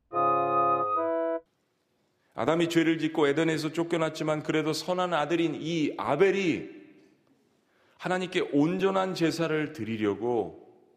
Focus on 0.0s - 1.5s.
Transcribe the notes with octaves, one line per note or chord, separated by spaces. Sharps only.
G#2 C#3 F4 D#6
E4 B4